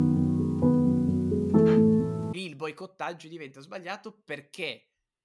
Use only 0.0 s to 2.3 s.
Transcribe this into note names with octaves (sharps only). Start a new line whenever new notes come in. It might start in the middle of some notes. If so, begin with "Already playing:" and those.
Already playing: F#2 D#3 B3
F#2
G#3
D#3 B3 B4
F#2
F#2
G#3
E3 A3 A4
A2
A2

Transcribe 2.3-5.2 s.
lì il boicottaggio diventa sbagliato perché